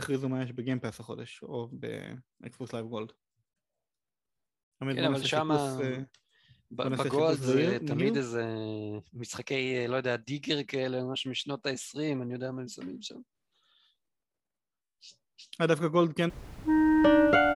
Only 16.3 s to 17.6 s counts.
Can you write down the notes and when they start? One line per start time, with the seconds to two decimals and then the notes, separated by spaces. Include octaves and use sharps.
16.67 D#4
17.04 D4
17.33 F5 F#5